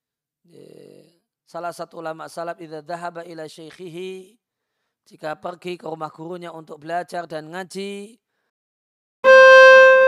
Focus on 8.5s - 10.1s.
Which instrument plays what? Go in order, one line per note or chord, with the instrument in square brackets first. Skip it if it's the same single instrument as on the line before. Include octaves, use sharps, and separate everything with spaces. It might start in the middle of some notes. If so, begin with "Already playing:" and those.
[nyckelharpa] C5